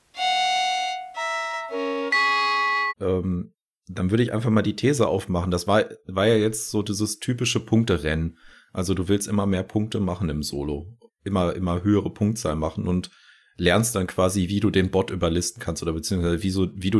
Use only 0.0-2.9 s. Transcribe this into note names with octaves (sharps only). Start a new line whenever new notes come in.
F5 F#5
E5 A#5
C#4 A#4
G#4 C#6 B6